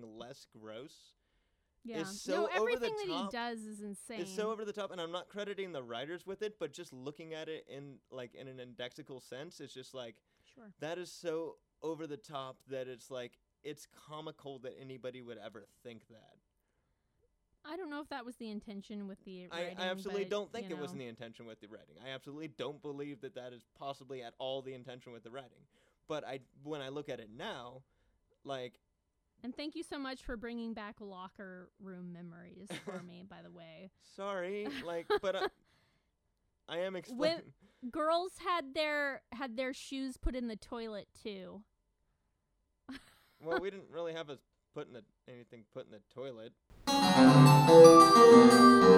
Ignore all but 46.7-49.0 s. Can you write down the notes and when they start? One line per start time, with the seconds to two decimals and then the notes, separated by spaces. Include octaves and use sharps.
46.88 C#4
47.02 F#3
47.16 C3
47.27 D3
47.46 A5
47.67 E3
47.84 D6
48.00 G4
48.15 A#3
48.32 B2
48.51 G4
48.82 F#2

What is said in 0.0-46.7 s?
less gross Yeah. is so no, over the everything that top. he does is insane. It's so over the top, and I'm not crediting the writers with it, but just looking at it in like in an indexical sense, it's just like sure. that is so over the top that it's like it's comical that anybody would ever think that. I don't know if that was the intention with the I, writing, I absolutely but, don't think it was know. the intention with the writing. I absolutely don't believe that that is possibly at all the intention with the writing. But I, when I look at it now, like And thank you so much for bringing back locker room memories for me. By the way, sorry, like, but I, I am explaining. girls had their had their shoes put in the toilet too. Well, we didn't really have us putting the, anything put in the toilet.